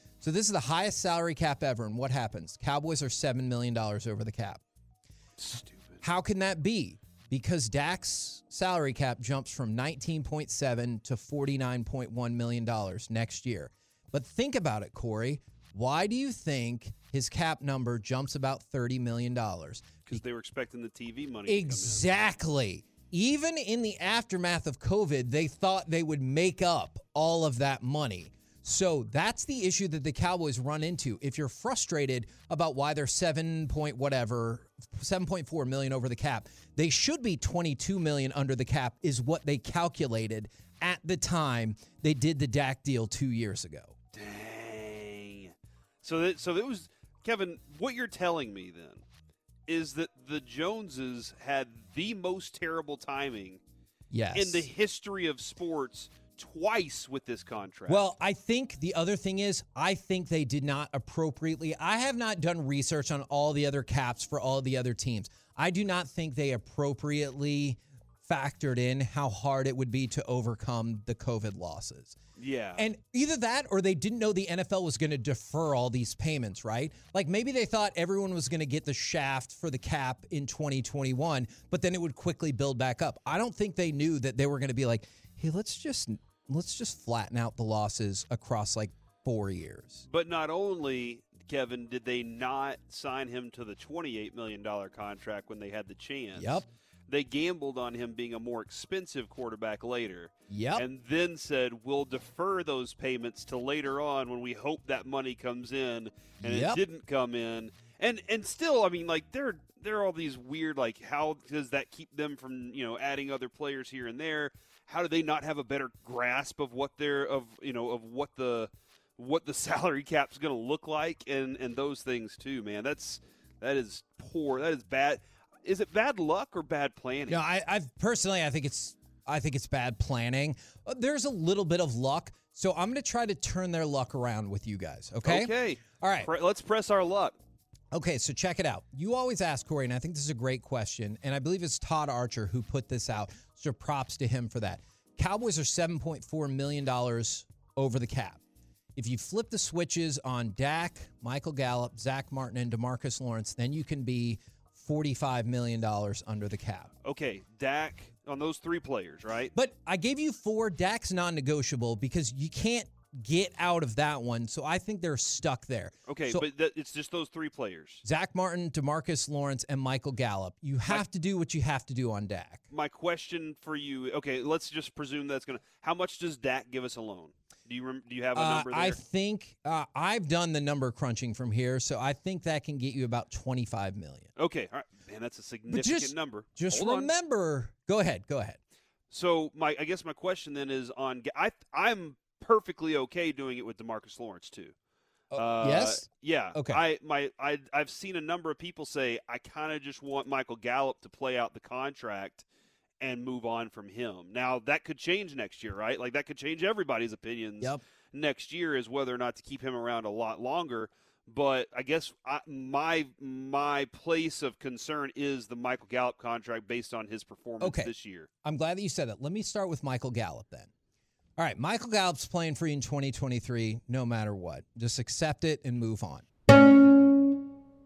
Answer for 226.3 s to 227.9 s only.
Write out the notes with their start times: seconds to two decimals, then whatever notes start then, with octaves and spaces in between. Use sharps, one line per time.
226.49 C#4